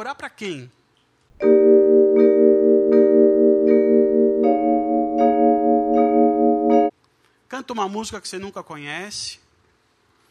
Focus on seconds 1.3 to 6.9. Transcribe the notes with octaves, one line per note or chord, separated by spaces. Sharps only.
A#3 D#4 G4 A#4 D5
A#3 D#4 G4 A#4 D5
A#3 D#4 G4 A#4 D5
A#3 D#4 G4 A#4 D5
A#3 D#4 G#4 C#5 F5
A#3 D#4 G#4 C#5 F5
A#3 D#4 G#4 C#5 F5
A#3 D#4 G#4 C#5 F5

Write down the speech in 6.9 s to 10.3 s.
Canta uma música que você nunca conhece.